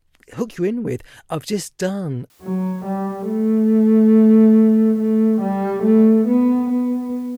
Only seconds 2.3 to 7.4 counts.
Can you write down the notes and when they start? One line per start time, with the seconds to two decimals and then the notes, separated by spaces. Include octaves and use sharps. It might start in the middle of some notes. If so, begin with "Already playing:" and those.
2.42 F#3
2.84 G3
3.28 A3
4.98 A3
5.41 G3
5.83 A3
6.26 B3
6.70 B3